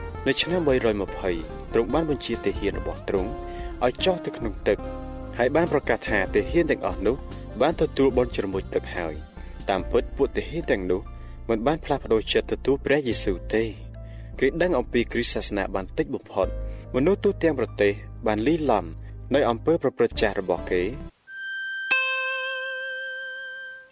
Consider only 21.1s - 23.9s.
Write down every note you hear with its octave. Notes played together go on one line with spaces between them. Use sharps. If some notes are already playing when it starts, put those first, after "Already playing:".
G6
C5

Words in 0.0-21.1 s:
នៅឆ្នាំ 320ទ្រង់បានបញ្ជាទាហានរបស់ទ្រង់ ឲ្យចុះទៅក្នុងទឹកហើយបានប្រកាសថាទាហានទាំងអស់នោះបានទទួលបន់ជ្រមុជទឹកហើយតាមពិតពួកទាហានទាំងនោះមិនបានផ្លាស់ប្ដូរចិត្តទទួលព្រះយេស៊ូវទេគេដឹងអំពីគ្រិស្តសាសនាបានតិចបំផុតមនុស្សទូទាំងប្រទេសបានលីឡំនៅអំពើប្រព្រឹត្តចាស់របស់គេ